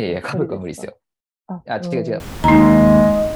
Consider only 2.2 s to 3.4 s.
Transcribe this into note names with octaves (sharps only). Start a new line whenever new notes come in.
D#2 G#3 D#4 D#5 A#5